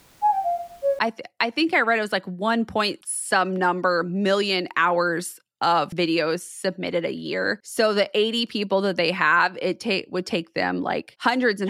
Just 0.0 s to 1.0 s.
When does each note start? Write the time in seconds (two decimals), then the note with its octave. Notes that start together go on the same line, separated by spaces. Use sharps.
0.21 G#5
0.31 G5
0.43 F5
0.82 C#5